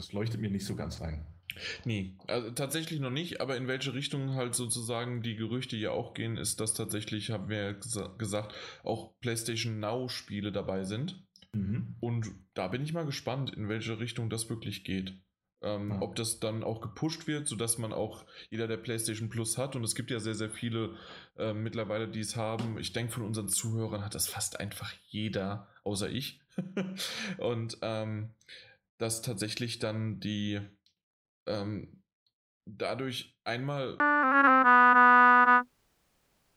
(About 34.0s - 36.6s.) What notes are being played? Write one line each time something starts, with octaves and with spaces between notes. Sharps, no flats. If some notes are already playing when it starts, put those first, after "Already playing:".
Already playing: D4
C4
C#4
C#4
C4
B3
B3
B3